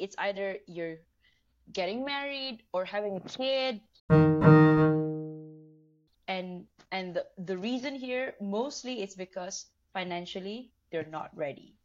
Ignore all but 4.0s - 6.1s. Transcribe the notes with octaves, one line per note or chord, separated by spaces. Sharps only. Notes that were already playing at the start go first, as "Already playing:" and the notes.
D#3
D#3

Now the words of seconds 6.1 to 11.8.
and and the, the reason here mostly is because financially they're not ready.